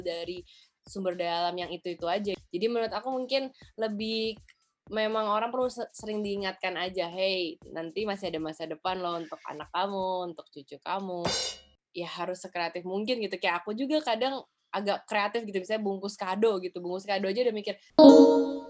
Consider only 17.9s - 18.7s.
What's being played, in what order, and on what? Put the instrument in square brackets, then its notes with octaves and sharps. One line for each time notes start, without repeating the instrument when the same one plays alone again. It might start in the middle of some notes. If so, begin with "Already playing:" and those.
[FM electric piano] D#4
C#4
A#4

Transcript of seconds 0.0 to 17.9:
dari sumber daya alam yang itu itu aja. Jadi menurut aku mungkin lebih memang orang perlu sering diingatkan aja hey nanti masih ada masa depan loh untuk anak kamu untuk cucu kamu. Ya harus sekreatif mungkin gitu. Kayak aku juga kadang agak kreatif gitu misalnya bungkus kado gitu. Bungkus kado aja udah mikir